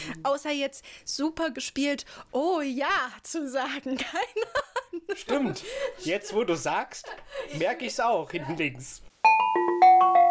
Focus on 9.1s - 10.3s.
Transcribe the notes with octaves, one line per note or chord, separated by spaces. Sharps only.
A5
B5
F4
F4
F#5
C#6
F5